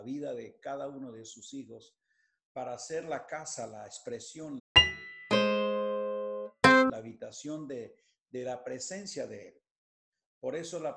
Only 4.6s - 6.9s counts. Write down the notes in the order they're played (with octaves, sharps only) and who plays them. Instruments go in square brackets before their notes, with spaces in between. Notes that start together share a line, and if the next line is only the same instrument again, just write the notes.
[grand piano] B6 F7
[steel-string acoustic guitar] G#3 C5
[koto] C4 [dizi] C5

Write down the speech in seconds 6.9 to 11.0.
la habitación de, la presencia de Él. Por eso la